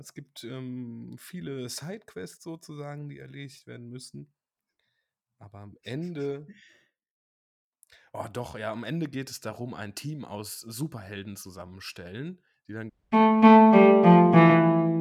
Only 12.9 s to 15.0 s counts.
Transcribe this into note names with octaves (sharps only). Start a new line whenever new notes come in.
A3
A3
G3
F3
E3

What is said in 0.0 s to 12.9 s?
Es gibt ähm, viele Sidequests sozusagen, die erledigt werden müssen. Aber am Ende. Oh, doch, ja, am Ende geht es darum, ein Team aus Superhelden zusammenstellen, die dann